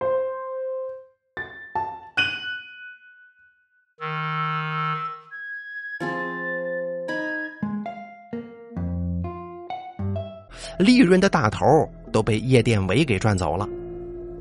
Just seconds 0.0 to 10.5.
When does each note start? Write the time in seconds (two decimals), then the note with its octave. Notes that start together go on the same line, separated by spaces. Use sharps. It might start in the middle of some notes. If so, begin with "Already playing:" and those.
0.01 C5
1.37 A6
1.75 A5
2.17 F#6 D#7 F#7
4.00 D#3 E6
4.70 E6
5.31 G#6
6.00 F3 C4 G#4 A6
7.08 D#4 B5 G#6
7.63 G#3
7.86 F5
8.33 A#3
8.77 F2
9.24 F4
9.70 F#5
9.99 G2
10.16 E5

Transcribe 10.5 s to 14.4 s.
利润的大头都被夜店尾给赚走了。